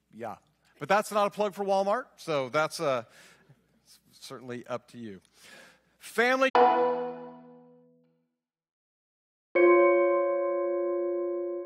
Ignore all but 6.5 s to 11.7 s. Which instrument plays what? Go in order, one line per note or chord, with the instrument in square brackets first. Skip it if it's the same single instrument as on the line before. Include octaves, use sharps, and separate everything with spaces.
[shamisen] E3 B3 B4
[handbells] F4 C5 C#5 C#7